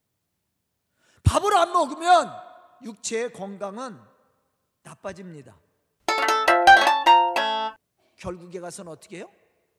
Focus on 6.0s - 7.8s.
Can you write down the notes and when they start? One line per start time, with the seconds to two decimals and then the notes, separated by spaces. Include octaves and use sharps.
6.08 A4
6.18 A3 C#4
6.28 A4
6.48 F3 E5
6.67 G5
6.77 A3 C#4
6.87 A5
7.06 F3 A#5
7.36 A3 C#4 A5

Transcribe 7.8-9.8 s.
결국에 가서는 어떻게 해요?